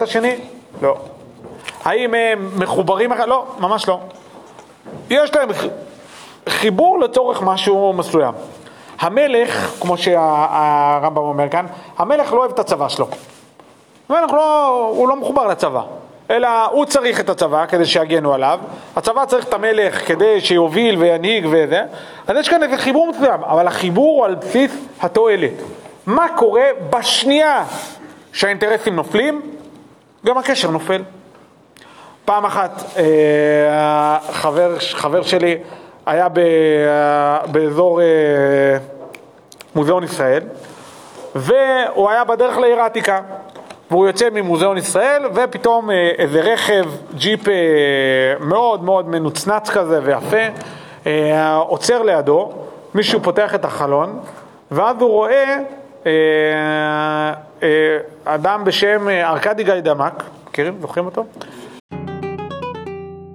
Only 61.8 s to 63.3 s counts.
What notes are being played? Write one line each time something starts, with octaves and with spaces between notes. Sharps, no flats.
F2 D3 F#3 G#4
G4
G4
G#4
C#5
B4
A4
G4